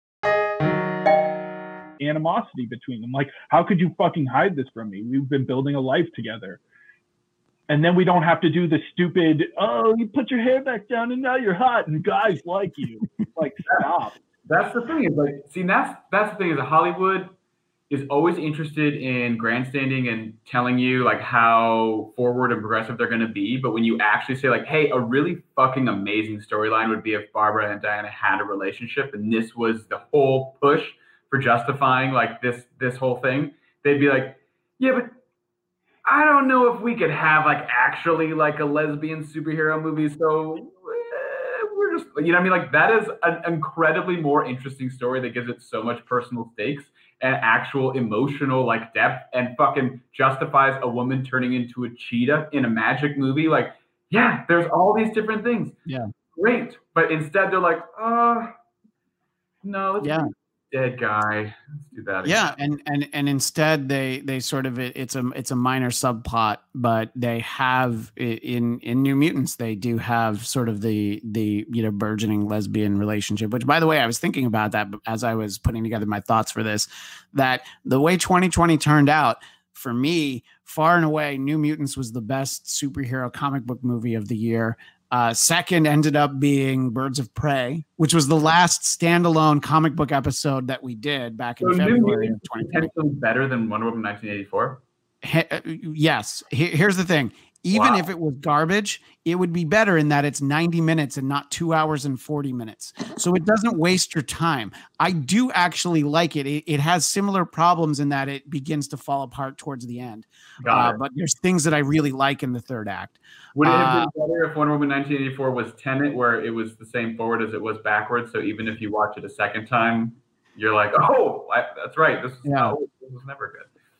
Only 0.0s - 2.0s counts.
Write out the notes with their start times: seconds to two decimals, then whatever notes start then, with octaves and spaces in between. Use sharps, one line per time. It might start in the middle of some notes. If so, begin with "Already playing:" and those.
0.23 G#4 D#5
0.60 D#3 F#3
1.06 D#5 G5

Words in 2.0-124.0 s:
animosity between them. Like, how could you fucking hide this from me? We've been building a life together. And then we don't have to do the stupid, oh, you put your hair back down and now you're hot and guys like you. like, stop. That's the thing. Is like, see, that's that's the thing. Is Hollywood is always interested in grandstanding and telling you like how forward and progressive they're going to be. But when you actually say like, "Hey, a really fucking amazing storyline would be if Barbara and Diana had a relationship, and this was the whole push for justifying like this this whole thing," they'd be like, "Yeah, but." I don't know if we could have like actually like a lesbian superhero movie. So eh, we're just, you know, I mean, like that is an incredibly more interesting story that gives it so much personal stakes actual emotional like depth and fucking justifies a woman turning into a cheetah in a magic movie. Like, yeah, there's all these different things. Yeah. Great. But instead they're like, uh, no, let's Yeah. Dead guy. Let's do that. again." Yeah, and and and instead they they sort of it, it's a it's a minor subplot, but they have in in New Mutants they do have sort of the the you know burgeoning lesbian relationship. Which by the way, I was thinking about that as I was putting together my thoughts for this. That the way 2020 turned out for me, far and away, New Mutants was the best superhero comic book movie of the year. Uh, second ended up being Birds of Prey, which was the last standalone comic book episode that we did back in So February of Mutants 2020. potentially better than Wonder Woman 1984. He- uh, yes. He- here's the thing. Even Wow. if it was garbage, it would be better in that it's 90 minutes and not two hours and 40 minutes. So it doesn't waste your time. I do actually like it. It, it has similar problems in that it begins to fall apart towards the end. Uh, but there's things that I really like in the third act. Would it have uh, been better if Wonder Woman 1984 was Tenet, where it was the same forward as it was backwards? So even if you watch it a second time, you're like, oh, I, that's right. This, Yeah. oh, this was never good.